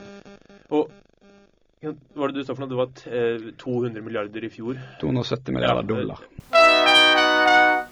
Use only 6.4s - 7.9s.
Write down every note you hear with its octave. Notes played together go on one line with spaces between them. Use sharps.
B3 D#4 F#4 E5
G5
F#5
F#5